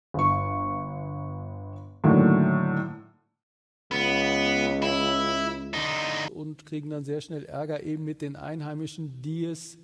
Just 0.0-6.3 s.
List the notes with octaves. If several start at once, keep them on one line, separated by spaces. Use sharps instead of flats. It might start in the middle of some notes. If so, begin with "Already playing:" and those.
G1 C#6
A2 D3 D#3 F#3 A#3
C#2 B3
E4
D3 D#4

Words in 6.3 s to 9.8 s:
und kriegen dann sehr schnell Ärger eben mit den Einheimischen, die es